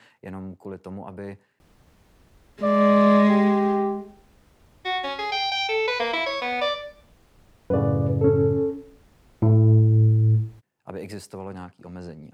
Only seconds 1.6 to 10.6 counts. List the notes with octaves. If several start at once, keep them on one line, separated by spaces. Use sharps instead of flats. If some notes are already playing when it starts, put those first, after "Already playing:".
G#3 D5
G4
F#4
C#4
G#4
G5
G5
A4
B4
A#3
E4
C#5
B3
D5
F#2 A2 C#3 B4 D5
C#4 A4
A2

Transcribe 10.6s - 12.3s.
aby existovalo nějaké omezení.